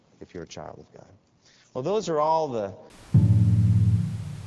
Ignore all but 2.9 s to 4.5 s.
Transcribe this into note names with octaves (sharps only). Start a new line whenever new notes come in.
F#2 A2 D3 F3